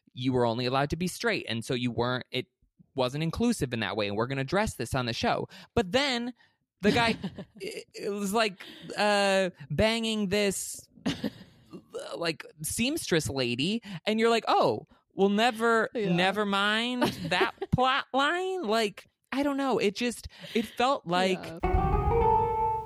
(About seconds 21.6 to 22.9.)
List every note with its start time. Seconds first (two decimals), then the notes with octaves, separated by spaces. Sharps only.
21.64 D#3 F#4
21.74 D3
21.78 C#3 G4
21.92 C3 G#4
22.07 B2
22.11 A#4
22.20 A2 A4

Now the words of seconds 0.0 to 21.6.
you were only allowed to be straight and so you weren't it wasn't inclusive in that way and we're going to address this on the show. But then the guy it, it was like uh banging this like seamstress lady and you're like oh well never Yeah. never mind that plot line? Like i don't know it just it felt like Yeah.